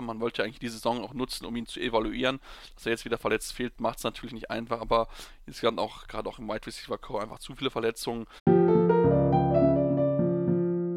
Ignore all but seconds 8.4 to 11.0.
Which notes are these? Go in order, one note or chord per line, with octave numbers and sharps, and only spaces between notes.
F3 G4
A4
F3
A#4
C#2
D5
F3 G5
D5
E5
C#3
D5
C#3
D5
F3
F3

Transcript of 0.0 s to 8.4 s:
Man wollte ja eigentlich die Saison auch nutzen, um ihn zu evaluieren. Dass er jetzt wieder verletzt fehlt, macht es natürlich nicht einfach. Aber insgesamt auch gerade auch im Wide Receiver Core einfach zu viele Verletzungen.